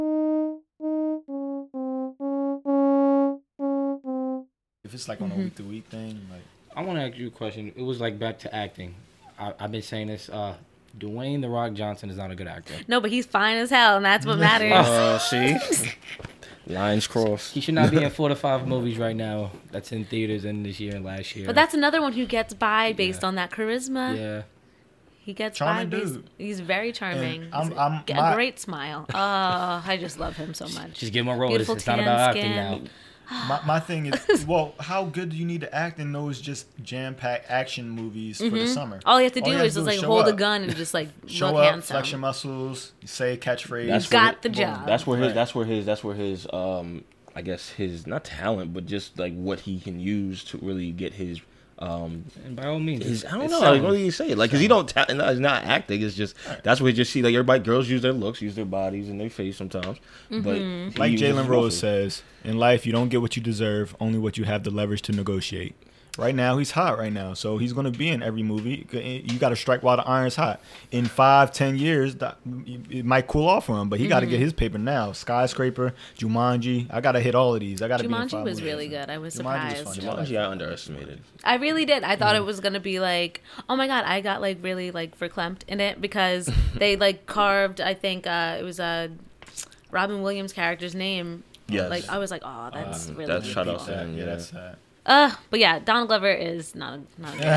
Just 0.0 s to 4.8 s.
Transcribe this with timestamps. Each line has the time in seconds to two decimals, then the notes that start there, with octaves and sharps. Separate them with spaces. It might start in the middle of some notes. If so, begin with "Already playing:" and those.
Already playing: D#4
0.82 D#4
1.29 C#4
1.74 C4
2.21 C#4
2.66 C#4
3.60 C#4
4.05 C4